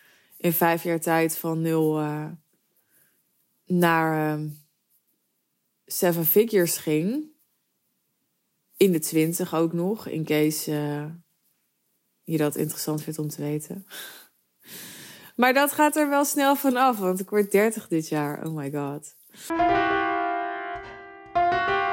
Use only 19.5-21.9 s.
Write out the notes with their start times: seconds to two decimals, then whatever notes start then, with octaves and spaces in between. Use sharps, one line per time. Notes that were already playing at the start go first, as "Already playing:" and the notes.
Already playing: E4
19.59 F4
19.69 G4
19.75 F#4
19.90 G4
21.35 F4
21.52 F#4
21.68 G4